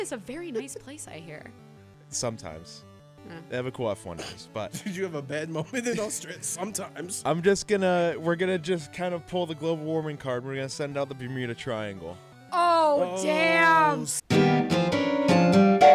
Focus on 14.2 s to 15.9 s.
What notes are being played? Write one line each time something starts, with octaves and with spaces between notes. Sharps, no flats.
B2 D#3 G3 A#3 B3 G4
E3 F3 F4 C5
C#4 D4 A#4 B4 C#5
F3 C#4 D4 F4 A5
G3 F5
F#4 A#4 C#5 D5 F5 F#5